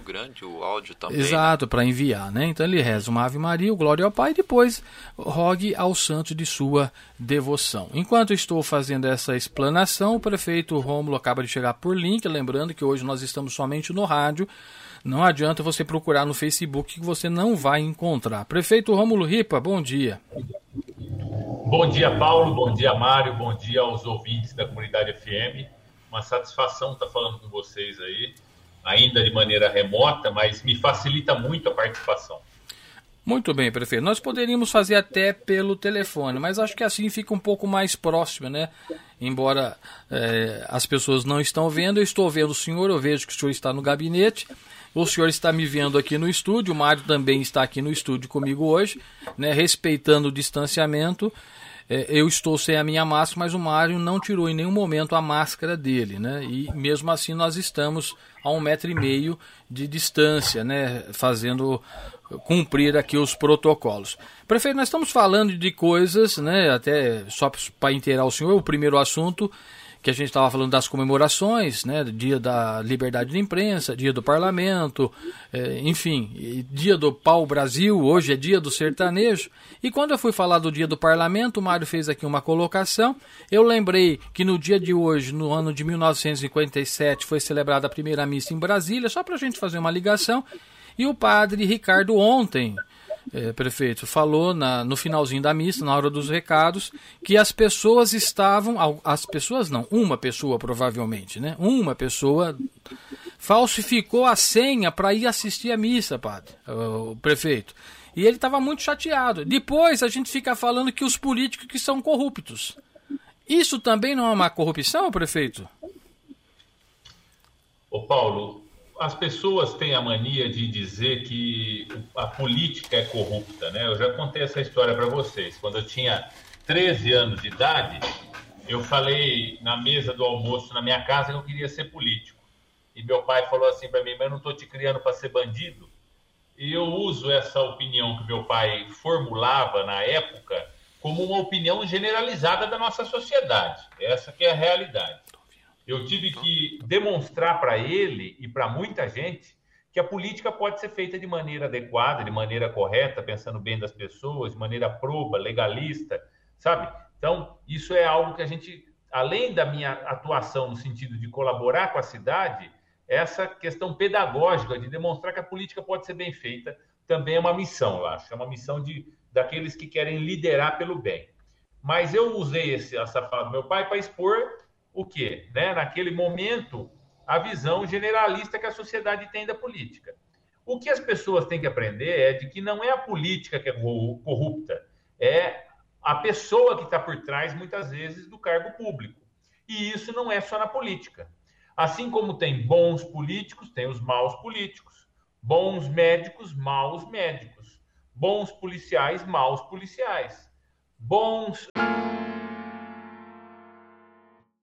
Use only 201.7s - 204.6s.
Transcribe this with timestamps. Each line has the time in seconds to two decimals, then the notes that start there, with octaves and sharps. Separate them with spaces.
201.75 F#2 A3 A#3 F4 G#5 F6